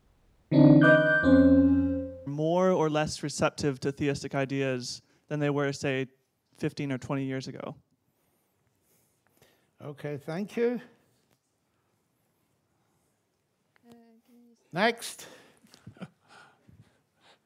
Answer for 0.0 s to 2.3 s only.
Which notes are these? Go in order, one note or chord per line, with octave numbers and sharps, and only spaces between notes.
D3 E3 C4 D4 D#4
B4 D#5 D6 F#6 G6
F2 C4 C#4 C5